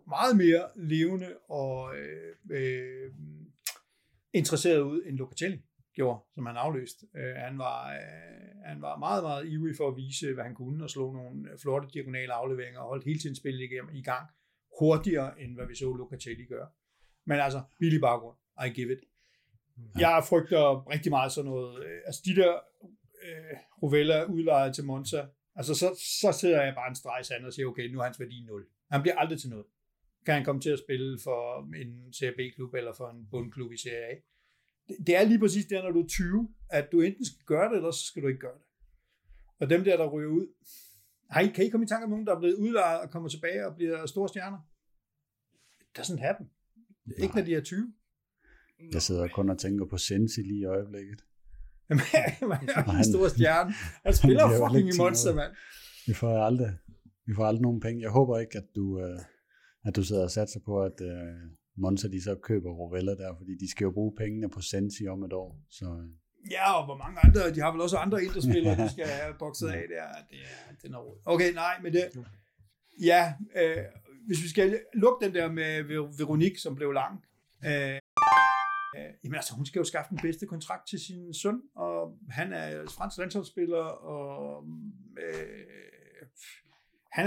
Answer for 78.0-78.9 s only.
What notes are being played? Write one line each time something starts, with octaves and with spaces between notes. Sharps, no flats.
G5 A5 C6 D6 G6